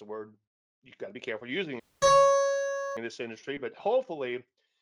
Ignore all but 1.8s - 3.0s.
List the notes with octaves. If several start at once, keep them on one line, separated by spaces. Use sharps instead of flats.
C#5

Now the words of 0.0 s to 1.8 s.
a word you've got to be careful using